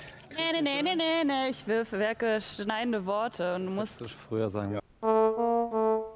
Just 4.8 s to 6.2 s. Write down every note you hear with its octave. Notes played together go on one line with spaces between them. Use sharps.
A3
A#3
A3